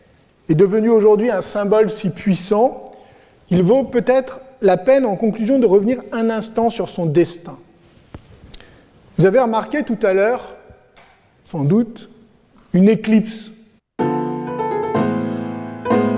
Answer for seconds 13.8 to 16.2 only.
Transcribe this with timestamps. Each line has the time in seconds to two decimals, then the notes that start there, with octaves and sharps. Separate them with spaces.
13.99 D3 F3 B3 A4
14.47 B4
14.59 A4
14.71 G#4
14.83 A4
14.94 A2 E3 G#3 B3 C5
15.85 B4
15.90 A2 G#3 B3 C5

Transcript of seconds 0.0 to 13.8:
est devenu aujourd'hui un symbole si puissant, il vaut peut-être la peine en conclusion de revenir un instant sur son destin. Vous avez remarqué tout à l'heure, sans doute, une éclipse